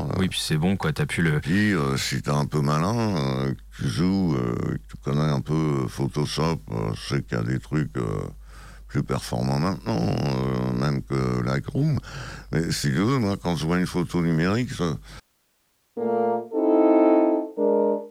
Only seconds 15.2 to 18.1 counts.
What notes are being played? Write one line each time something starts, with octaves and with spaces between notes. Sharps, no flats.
A#2 A3 A#3
C4 D#4 E4 F#4 A4
G#3 D4 A#4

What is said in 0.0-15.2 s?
Oui, puis c'est bon, quoi. T'as pu le. puis, euh, si t'es un peu malin, euh, tu joues, euh, tu connais un peu Photoshop, euh, je sais qu'il y a des trucs euh, plus performants maintenant, euh, même que Lightroom. Mais si tu veux, moi, quand je vois une photo numérique, je,